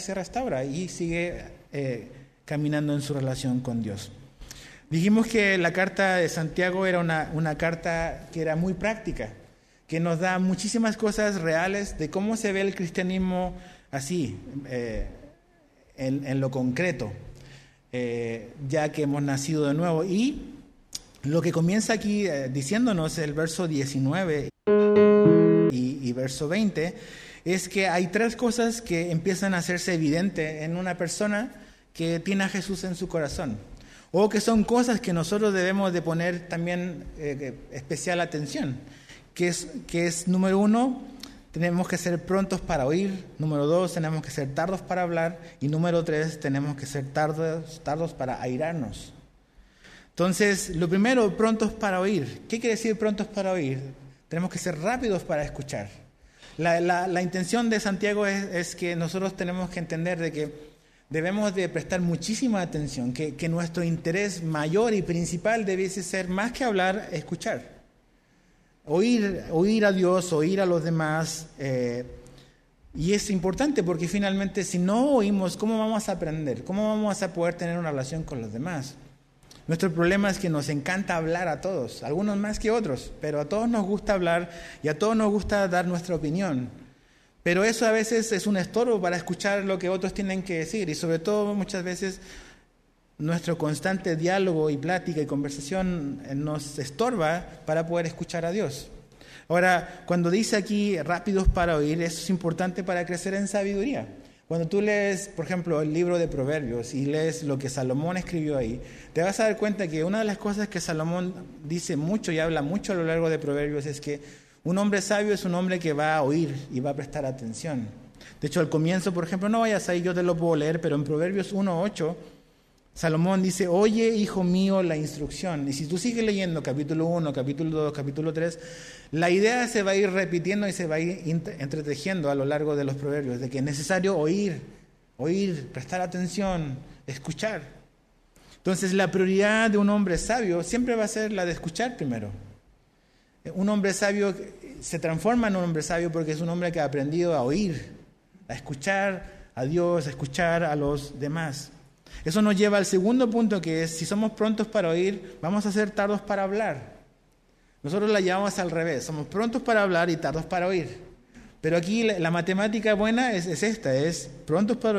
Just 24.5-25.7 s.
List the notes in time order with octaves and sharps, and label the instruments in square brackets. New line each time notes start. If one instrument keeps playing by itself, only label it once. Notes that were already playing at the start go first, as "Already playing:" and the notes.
[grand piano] G#3
G#3
E3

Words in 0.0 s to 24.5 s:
y se restaura y sigue eh, caminando en su relación con Dios. Dijimos que la carta de Santiago era una, carta que era muy práctica, que nos da muchísimas cosas reales de cómo se ve el cristianismo así, eh, en lo concreto. Eh, ya que hemos nacido de nuevo. Y lo que comienza aquí eh, diciéndonos el verso 19